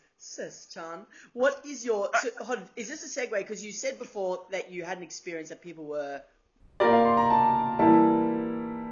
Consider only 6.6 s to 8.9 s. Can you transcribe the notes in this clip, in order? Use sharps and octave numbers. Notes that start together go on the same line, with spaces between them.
A#3 F4 G4 A#4 D5
F5
C6
A#5
A5
E3 G3 A#3 E4 A5